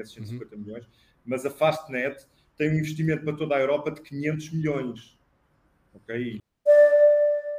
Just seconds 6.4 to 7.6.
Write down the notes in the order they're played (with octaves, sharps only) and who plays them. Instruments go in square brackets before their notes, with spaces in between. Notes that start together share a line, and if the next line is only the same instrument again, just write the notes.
[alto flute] D5